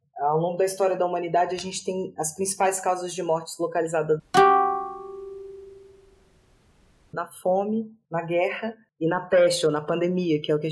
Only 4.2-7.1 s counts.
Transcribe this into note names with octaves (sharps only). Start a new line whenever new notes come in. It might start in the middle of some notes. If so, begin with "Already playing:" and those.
F#4 G4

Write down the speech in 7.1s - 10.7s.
na fome, na guerra e na peste ou na pandemia, que é o que a